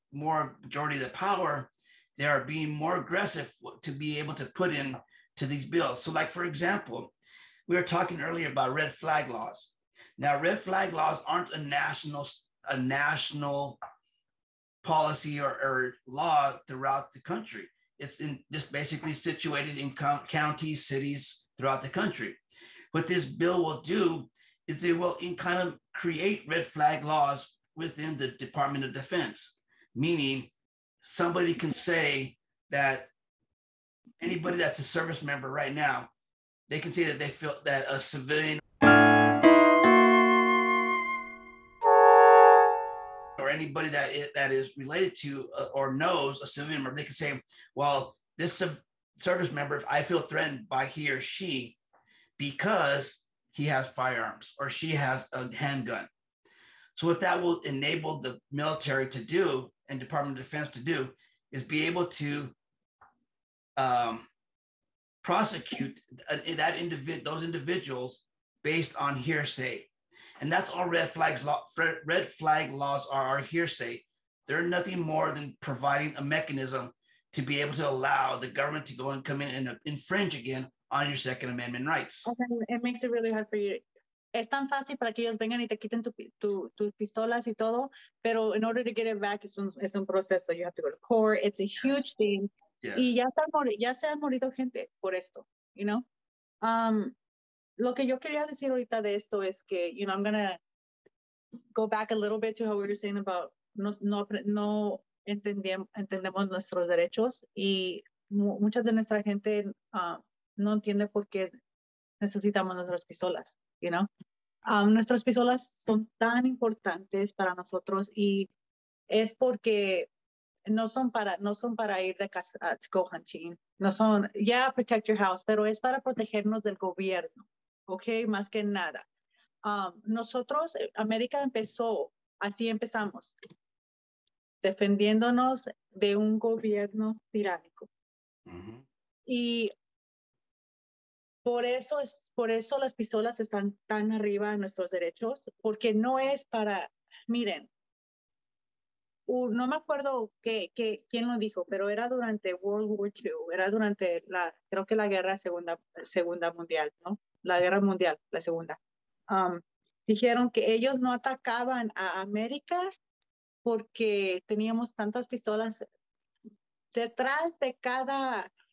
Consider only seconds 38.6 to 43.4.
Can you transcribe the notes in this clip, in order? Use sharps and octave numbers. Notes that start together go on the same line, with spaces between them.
A2 D4 E5 F#5 G#5 F6
D#4 E4 B4 C6 C#6
A#3 F#4 A6
G#4 A#4 C#5 F#5 G#5 A5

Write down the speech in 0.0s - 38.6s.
more majority of the power, they are being more aggressive to be able to put in to these bills. So, like for example, we were talking earlier about red flag laws. Now, red flag laws aren't a national a national policy or, or law throughout the country. It's in just basically situated in co- counties, cities throughout the country. What this bill will do is it will in kind of create red flag laws within the Department of Defense, meaning somebody can say that anybody that's a service member right now, they can say that they feel that a civilian